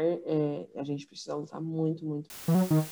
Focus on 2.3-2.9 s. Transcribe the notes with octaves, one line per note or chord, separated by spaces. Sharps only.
E3
F#3
D#3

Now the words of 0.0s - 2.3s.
É, a gente precisa lutar muito, muito